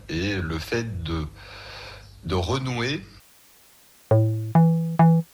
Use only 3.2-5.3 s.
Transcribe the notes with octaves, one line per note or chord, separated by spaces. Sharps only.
A2
E3
E3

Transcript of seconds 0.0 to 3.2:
Et le fait de, de renouer